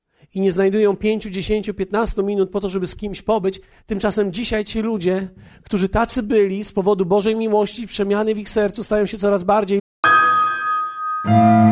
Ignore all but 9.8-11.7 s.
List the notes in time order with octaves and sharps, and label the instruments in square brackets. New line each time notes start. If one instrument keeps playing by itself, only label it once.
[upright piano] D#6 G6 G#6
[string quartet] A2 [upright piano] F5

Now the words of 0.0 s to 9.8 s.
i nie znajdują 5, 10, 15 minut po to, żeby z kimś pobyć. Tymczasem dzisiaj ci ludzie, którzy tacy byli z powodu Bożej miłości, przemiany w ich sercu, stają się coraz bardziej